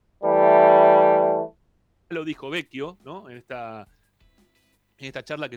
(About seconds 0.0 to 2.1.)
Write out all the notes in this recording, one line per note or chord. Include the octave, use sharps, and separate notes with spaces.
E3 G3 A3